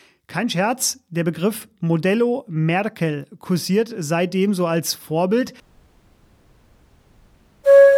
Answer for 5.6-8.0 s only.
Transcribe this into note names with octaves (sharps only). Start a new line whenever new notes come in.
C#5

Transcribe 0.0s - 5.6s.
Kein Scherz, der Begriff Modello Merkel kursiert seitdem so als Vorbild.